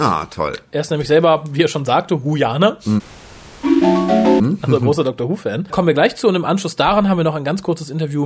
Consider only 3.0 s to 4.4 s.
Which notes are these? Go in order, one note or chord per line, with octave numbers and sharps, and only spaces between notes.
C#4 D4 E4 F4
F#3 F4 D#5 E5 G5 A5
C#6
A3 G#4 C#5 E5 F#5
C#4 D#4 F#4 C5 A5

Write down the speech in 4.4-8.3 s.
also ein großer Dr. Who-Fan. Kommen wir gleich zu und im Anschluss daran haben wir noch ein ganz kurzes Interview